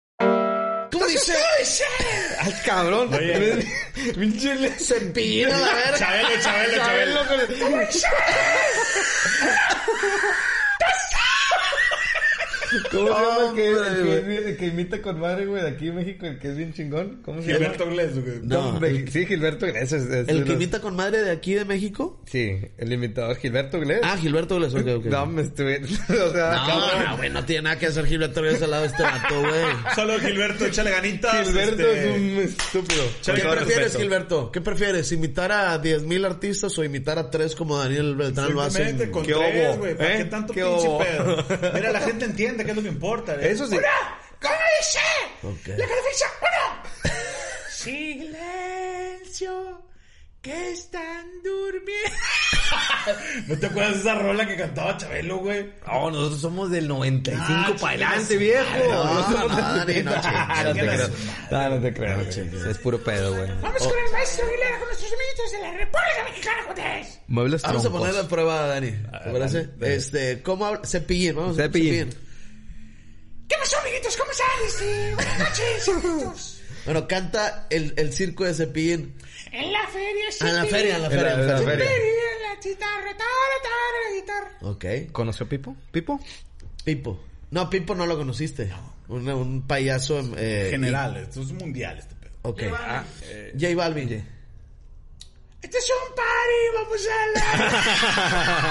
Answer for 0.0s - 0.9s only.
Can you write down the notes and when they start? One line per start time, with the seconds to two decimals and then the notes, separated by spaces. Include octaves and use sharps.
0.20 G3 A#3 E5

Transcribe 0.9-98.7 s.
¿Cómo dice? Ay, cabrón. Pinche le- Se empina la verga. Chabelo, Chabelo, Chabelo. Chabelo ¿Cómo se llama el que, el que, el que imita con madre, güey, de aquí en México, el que es bien chingón? ¿Cómo se llama? Gilberto Glés, güey. No, el- sí, Gilberto Glés. Es, es- El que los- imita con madre de aquí de México. Sí, el imitador Gilberto Glés. Ah, Gilberto Glés, ok, ok. No, me estuve... o sea, No, no, güey, no tiene nada que hacer Gilberto Glés al lado de este vato, güey. Solo Gilberto, échale ganitas. Gilberto este, es un estúpido. ¿Qué prefieres, respeto. Gilberto? ¿Qué prefieres? ¿Imitar a 10.000 artistas o imitar a tres como Daniel Beltrán lo hace? Simplemente con ¿Qué tres, hubo? güey. ¿Para ¿Eh? qué tanto ¿Qué pinche pedo? Mira, la gente entiende qué es lo que importa. ¿eh? Eso sí. ¿Cómo dice? La calificación, uno. Silencio, que están durmiendo. ¿No te acuerdas de esa rola que cantaba Chabelo, güey? No, nosotros somos del 95 Ah, para adelante, viejo. no, No somos no, del- Dani, no, Ah, chinga, no te creo. No, no te creo. güey. Es puro pedo, güey. Vamos con el maestro Aguilera con nuestros amiguitos de la República Mexicana. Muebles Vamos a poner la prueba, Dani. ¿Te parece? dale, dale. Este, ¿cómo habla? Cepillín, vamos a Cepillín. ¿Qué pasó, amiguitos? ¿Cómo están? Este, buenas noches, amiguitos. Bueno, canta el, el circo de Cepillín. En la feria, sí. Ah, en la feria, en la En feria. la- en en la feria. la guitarra, tara, tara, la guitarra. Ok. ¿Conoció Pipo? ¿Pipo? Pipo. No, Pipo no lo conociste. Un, un payaso. Eh, General, esto es mundial este pedo. ok. Llevan- Ah, J Balvin. Este es un party, vamos a